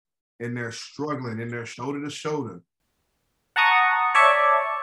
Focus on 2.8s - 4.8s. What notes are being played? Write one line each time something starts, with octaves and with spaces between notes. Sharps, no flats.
F#5 A5 A#5 C#6 D#6
C#5 D5 E5 A5 C#6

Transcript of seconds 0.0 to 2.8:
and they're struggling and they're shoulder to shoulder.